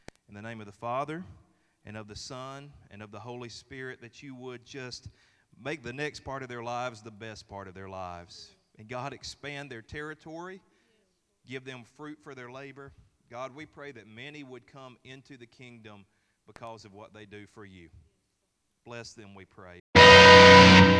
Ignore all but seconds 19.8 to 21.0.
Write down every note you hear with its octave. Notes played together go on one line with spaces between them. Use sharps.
F#2 D#4 B4